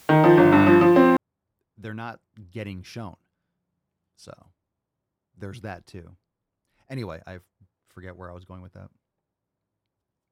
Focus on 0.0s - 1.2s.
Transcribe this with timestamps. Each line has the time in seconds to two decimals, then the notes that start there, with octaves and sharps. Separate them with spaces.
0.09 D#3
0.24 F3
0.37 G1
0.52 G2
0.67 F3
0.81 F3
0.96 C4